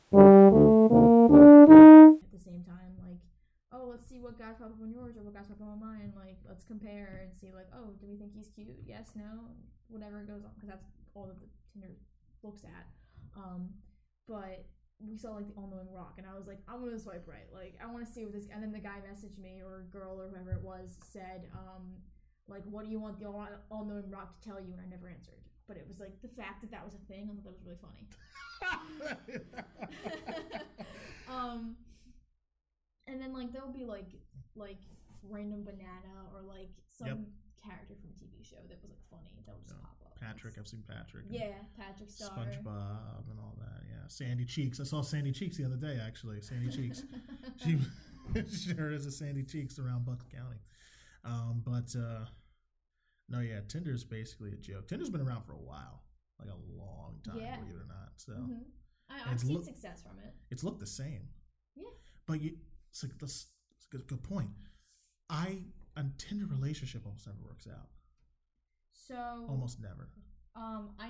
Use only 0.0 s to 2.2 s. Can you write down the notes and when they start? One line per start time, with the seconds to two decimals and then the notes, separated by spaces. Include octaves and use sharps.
0.12 F#2 D3 G3
0.51 D2 D3 A3
0.90 D2 C3 D#3 A#3
1.29 D#2 D3 D4
1.67 G2 D3 D#4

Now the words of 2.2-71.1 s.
at the same time, like, oh, let's see what guys pop up on yours or what guys pop up on mine. Like, let's compare and see, like, oh, do we think he's cute? Yes, no, whatever goes on, because that's all that the Tinder looks at. Um, but we saw like the all knowing rock, and I was like, I'm gonna swipe right. Like, I want to see what this. And then the guy messaged me or girl or whoever it was said, um, like, what do you want the all knowing rock to tell you? And I never answered. But it was like the fact that that was a thing. I thought that was really funny. um and then like there'll be like like random banana or like some Yep. character from a tv show that was like funny that'll just Yeah. pop up Patrick, I've seen Patrick. yeah patrick star SpongeBob and all that. Yeah, Sandy Cheeks. I saw Sandy Cheeks the other day. Actually, Sandy Cheeks. she sure is a Sandy Cheeks around Bucks County. Um, but uh, no, yeah, Tinder's basically a joke. Tinder's been around for a while, like a long time, Yeah. believe it or not. So Mhm. I, I've it's seen look- success from it it's looked the same. Yeah. But you, it's like this. A good, good point. I a Tinder relationship almost never works out. so Almost never. um i